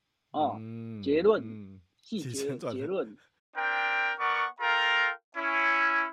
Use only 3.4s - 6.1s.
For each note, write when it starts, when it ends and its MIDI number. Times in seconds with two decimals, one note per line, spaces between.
3.57 4.13 60
3.57 4.13 62
3.57 4.13 70
3.57 4.13 79
4.20 4.47 59
4.20 4.47 70
4.20 4.47 74
4.20 4.47 78
4.20 4.47 85
4.61 5.10 65
4.61 5.10 69
4.61 5.10 70
4.61 5.10 77
4.61 5.10 79
4.61 5.10 82
5.37 6.06 61
5.37 6.06 64